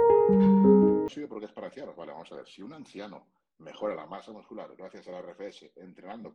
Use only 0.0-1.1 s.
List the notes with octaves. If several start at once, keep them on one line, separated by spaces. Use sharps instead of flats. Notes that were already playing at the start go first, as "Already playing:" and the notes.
Already playing: A#4
G#4
G3
G3
C4 G#4
D#4